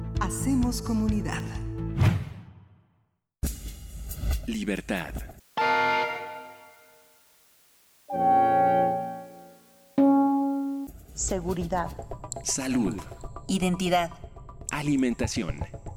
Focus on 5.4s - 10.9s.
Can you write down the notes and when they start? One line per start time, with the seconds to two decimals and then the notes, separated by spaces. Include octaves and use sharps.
5.58 A#4 D#5 F5 A5
8.11 A#1 F2 C#4 C#5 G5
9.98 C#4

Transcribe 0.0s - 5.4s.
Hacemos comunidad. Libertad.